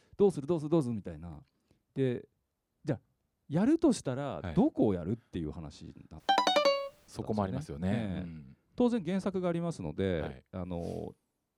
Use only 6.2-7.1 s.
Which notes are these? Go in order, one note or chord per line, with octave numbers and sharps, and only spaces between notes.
G5
B5
F#5
D5
C#5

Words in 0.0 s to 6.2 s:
どうするどうするどうするみたいな。でじゃあやるとしたらはい。どこをやるっていう話になったんですよね。